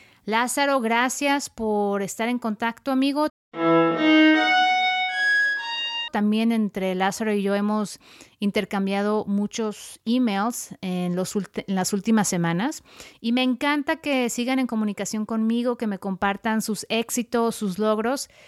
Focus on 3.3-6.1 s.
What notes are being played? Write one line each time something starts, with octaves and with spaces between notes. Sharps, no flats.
E3
D#4
F#5
G#6
A#5